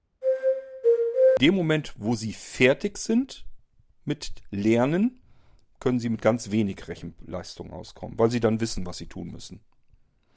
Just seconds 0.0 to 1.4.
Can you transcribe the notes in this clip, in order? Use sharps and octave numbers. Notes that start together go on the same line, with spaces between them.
C5
A#4
C5